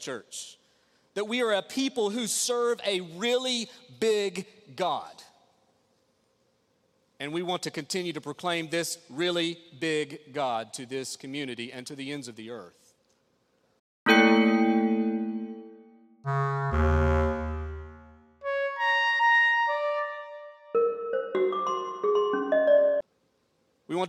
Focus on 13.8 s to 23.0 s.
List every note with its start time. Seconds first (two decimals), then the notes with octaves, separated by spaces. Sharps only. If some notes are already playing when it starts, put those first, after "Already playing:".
14.06 A3 A#3 E4 A4 G5 C#7
16.26 C#3
16.72 D#2
18.44 C#5
18.79 A#5
19.21 A#5
19.68 D5
20.75 A#4
21.13 C5
21.35 F#4
21.52 D6
21.67 C6
22.04 G#4
22.15 C6
22.33 C#4
22.52 D#5
22.67 D5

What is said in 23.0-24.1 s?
We want